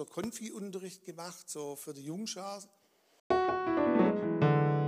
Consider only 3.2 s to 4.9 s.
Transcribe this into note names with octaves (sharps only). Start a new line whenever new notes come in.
F#4
F#4
E4
D4
B3
A3
F#3
G#3
E3
D3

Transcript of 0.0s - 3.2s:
Konfi-Unterricht gemacht, so für die Jungschar.